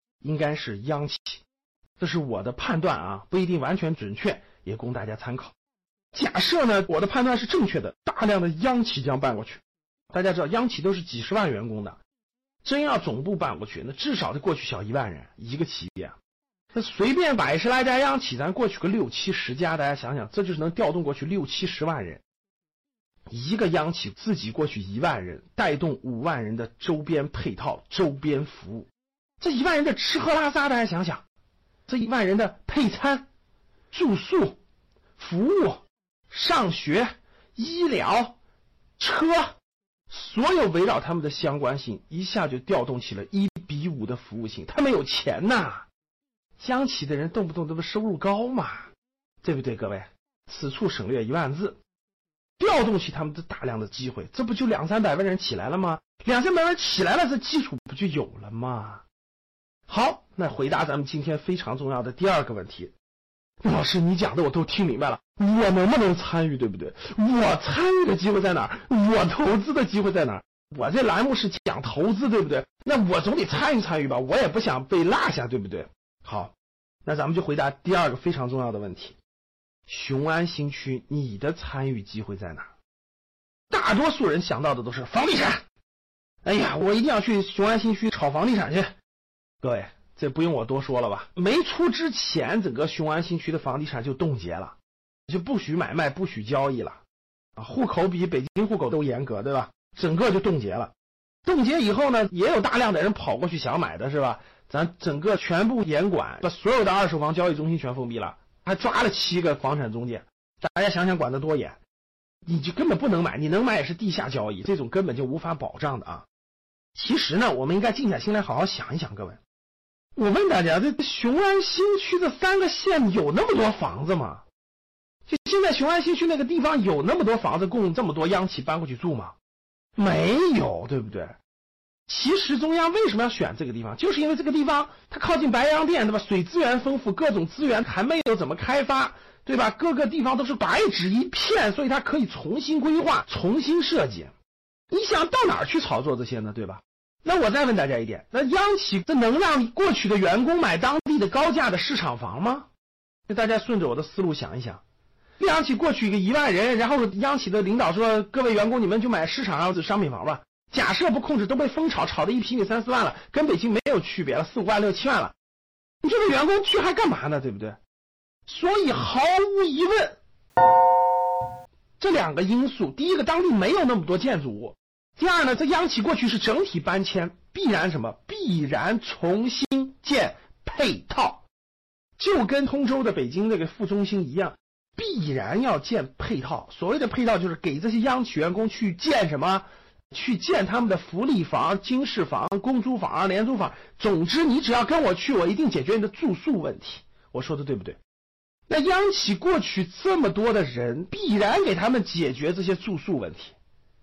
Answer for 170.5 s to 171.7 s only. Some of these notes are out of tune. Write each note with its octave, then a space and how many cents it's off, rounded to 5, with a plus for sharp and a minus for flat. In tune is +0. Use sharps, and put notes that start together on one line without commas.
C5 +0 F#5 -40 A#5 -35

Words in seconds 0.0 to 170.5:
应该是央企，这是我的判断啊，不一定完全准确，也供大家参考。假设呢，我的判断是正确的，大量的央企将搬过去。大家知道，央企都是几十万员工的，真要总部搬过去，那至少得过去小一万人一个企业。那随便百十来家央企，咱过去个六七十家，大家想想，这就是能调动过去六七十万人。一个央企自己过去一万人，带动五万人的周边配套、周边服务。这一万人的吃喝拉撒，大家想想，这一万人的配餐、住宿、服务、上学、医疗、车，所有围绕他们的相关性，一下就调动起了一比五的服务性。他们有钱呐，央企的人动不动这不收入高嘛，对不对？各位，此处省略一万字。调动起他们的大量的机会，这不就两三百万人起来了吗？两三百万人起来了，这基础不就有了吗？好，那回答咱们今天非常重要的第二个问题，老师，你讲的我都听明白了，我能不能参与，对不对？我参与的机会在哪儿？我投资的机会在哪儿？我这栏目是讲投资，对不对？那我总得参与参与吧，我也不想被落下，对不对？好，那咱们就回答第二个非常重要的问题。雄安新区，你的参与机会在哪儿？大多数人想到的都是房地产。哎呀，我一定要去雄安新区炒房地产去。各位，这不用我多说了吧？没出之前，整个雄安新区的房地产就冻结了，就不许买卖，不许交易了。啊，户口比北京户口都严格，对吧？整个就冻结了。冻结以后呢，也有大量的人跑过去想买的是吧？咱整个全部严管，把所有的二手房交易中心全封闭了。还抓了七个房产中介，大家想想管得多严，你就根本不能买，你能买也是地下交易，这种根本就无法保障的啊。其实呢，我们应该静下心来好好想一想，各位，我问大家，这雄安新区的三个县有那么多房子吗？就现在雄安新区那个地方有那么多房子供这么多央企搬过去住吗？没有，对不对？其实中央为什么要选这个地方？就是因为这个地方它靠近白洋淀，对吧？水资源丰富，各种资源还没有怎么开发，对吧？各个地方都是白纸一片，所以它可以重新规划、重新设计。你想到哪儿去炒作这些呢？对吧？那我再问大家一点：那央企这能让过去的员工买当地的高价的市场房吗？那大家顺着我的思路想一想，央企过去一个一万人，然后央企的领导说：“各位员工，你们就买市场上的商品房吧。”假设不控制，都被风炒炒的一平米三四万了，跟北京没有区别了，四五万六七万了。你这个员工去还干嘛呢？对不对？所以毫无疑问，